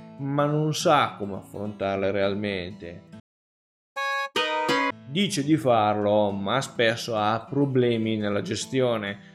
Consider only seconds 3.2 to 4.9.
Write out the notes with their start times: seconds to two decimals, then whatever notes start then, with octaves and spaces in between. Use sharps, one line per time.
3.97 C#5 G#5
4.36 D#4 A#4 B4 D#5
4.69 C#4 B4 C6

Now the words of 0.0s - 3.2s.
ma non sa come affrontarle realmente.